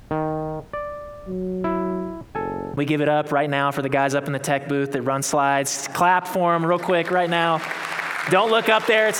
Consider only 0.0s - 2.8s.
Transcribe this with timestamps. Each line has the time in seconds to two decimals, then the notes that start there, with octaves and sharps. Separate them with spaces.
0.11 D#3
0.73 D5
1.28 F#3
1.64 E4
2.35 F#1 A4 G#5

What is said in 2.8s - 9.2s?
we give it up right now for the guys up in the tech booth that run slides? Clap for them real quick right now. Don't look up there, it's